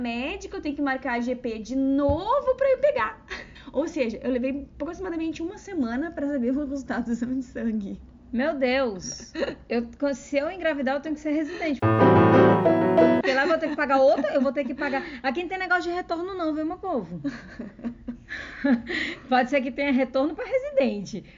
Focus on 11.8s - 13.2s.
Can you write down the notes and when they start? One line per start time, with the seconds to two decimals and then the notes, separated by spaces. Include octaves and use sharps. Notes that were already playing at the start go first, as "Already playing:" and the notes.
11.82 A2
11.99 E3 G3 C4 F#4
12.16 A2
12.32 E3 G3 C4 F#4
12.48 F#3
12.65 B3 E4
12.81 F#3
12.97 B3 E4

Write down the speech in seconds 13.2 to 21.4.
Porque lá eu vou ter que pagar outra, eu vou ter que pagar. Aqui não tem negócio de retorno, não, viu, meu povo? Pode ser que tenha retorno para residente.